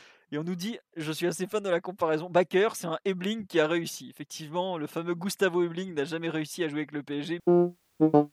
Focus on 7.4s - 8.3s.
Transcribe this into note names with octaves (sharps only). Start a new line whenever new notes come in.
F3
D#3
D3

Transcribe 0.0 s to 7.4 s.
Et on nous dit, je suis assez fan de la comparaison. Baker, c'est un Ebling qui a réussi. Effectivement, le fameux Gustavo Ebling n'a jamais réussi à jouer avec le PSG.